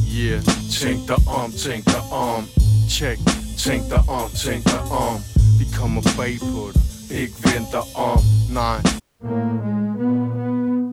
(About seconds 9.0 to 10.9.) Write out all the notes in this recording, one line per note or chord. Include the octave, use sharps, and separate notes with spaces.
A2 A#3
G#3
A#2 B3
B3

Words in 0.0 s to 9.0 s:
Yeah, tænk dig om, tænk dig om Check, tænk dig om, tænk dig om Vi kommer bag på dig, ikke venter om Nej,